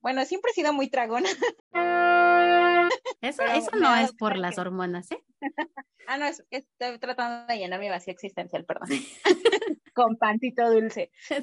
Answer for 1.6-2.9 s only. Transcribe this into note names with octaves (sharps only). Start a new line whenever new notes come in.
A#2 F3 F4